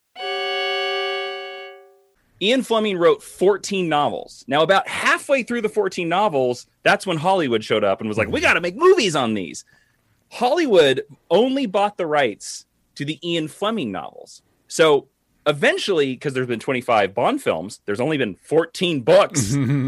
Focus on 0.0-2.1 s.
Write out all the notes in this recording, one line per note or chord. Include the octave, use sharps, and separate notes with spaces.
G4 C#5 F#5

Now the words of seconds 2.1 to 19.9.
ian fleming wrote 14 novels. Now about halfway through the 14 novels that's when hollywood showed up and was like we got to make movies on these. Hollywood only bought the rights to the ian fleming novels. So eventually because there's been 25 bond films there's only been 14 books